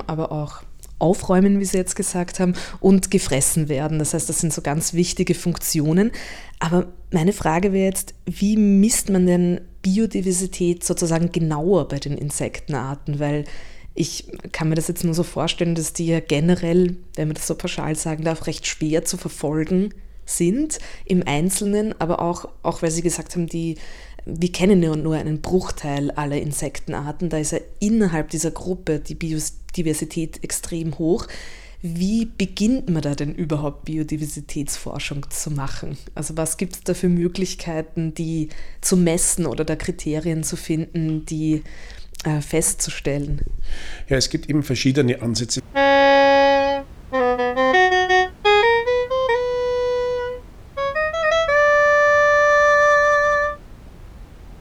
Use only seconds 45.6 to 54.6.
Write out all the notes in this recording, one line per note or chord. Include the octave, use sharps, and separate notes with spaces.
C#4
C4
B3
B3
C4
F#4
F#4
F#4
G#4
A#4
B4
C5
A#4
B4
C#5
D#5
E5
D#5
E5
D5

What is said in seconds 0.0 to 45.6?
aber auch aufräumen, wie Sie jetzt gesagt haben, und gefressen werden. Das heißt, das sind so ganz wichtige Funktionen. Aber meine Frage wäre jetzt, wie misst man denn Biodiversität sozusagen genauer bei den Insektenarten? Weil ich kann mir das jetzt nur so vorstellen, dass die ja generell, wenn man das so pauschal sagen darf, recht schwer zu verfolgen sind im Einzelnen, aber auch, auch weil Sie gesagt haben, die, wir kennen ja nur einen Bruchteil aller Insektenarten, da ist ja innerhalb dieser Gruppe die Biodiversität extrem hoch. Wie beginnt man da denn überhaupt Biodiversitätsforschung zu machen? Also was gibt es da für Möglichkeiten, die zu messen oder da Kriterien zu finden, die äh, festzustellen? Ja, es gibt eben verschiedene Ansätze,